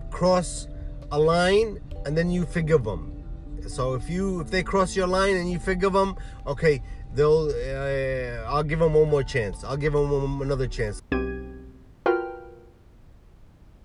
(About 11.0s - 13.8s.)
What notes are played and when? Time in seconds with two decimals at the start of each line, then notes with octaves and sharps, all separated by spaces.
11.12 B1 C4 G4 G#6 D#7
12.06 F4 F#4 A#4 B4 G5 F6